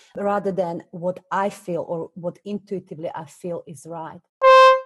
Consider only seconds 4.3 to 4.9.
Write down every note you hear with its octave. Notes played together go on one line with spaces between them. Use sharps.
C5